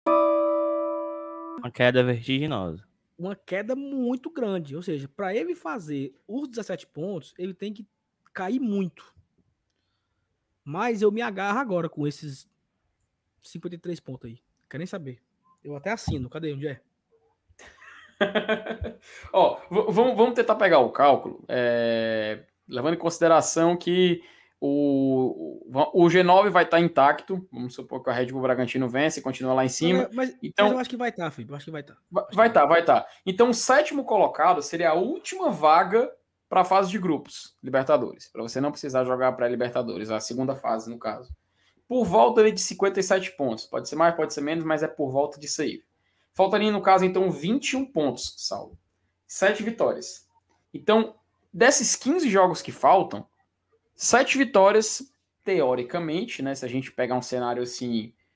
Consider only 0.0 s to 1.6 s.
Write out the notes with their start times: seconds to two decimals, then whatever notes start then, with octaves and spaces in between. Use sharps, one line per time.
0.06 E4 D5 D#6